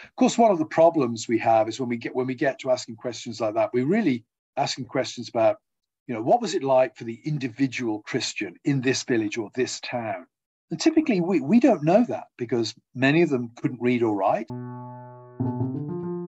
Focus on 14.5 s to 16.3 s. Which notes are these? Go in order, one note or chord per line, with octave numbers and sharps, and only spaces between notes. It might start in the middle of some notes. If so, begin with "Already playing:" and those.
Already playing: B2
C3
B2
C3
D3
F3
F3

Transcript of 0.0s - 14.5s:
Of course, one of the problems we have is when we get when we get to asking questions like that, we're really asking questions about, you know, what was it like for the individual Christian in this village or this town? And typically we, we don't know that because many of them couldn't read or write,